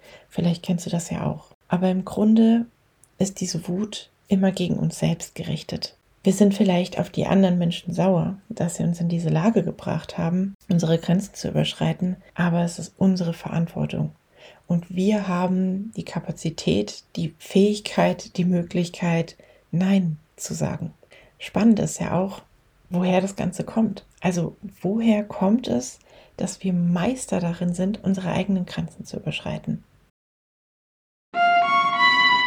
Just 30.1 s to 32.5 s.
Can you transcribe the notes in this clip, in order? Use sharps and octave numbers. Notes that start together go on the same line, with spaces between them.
F5
C#6
B5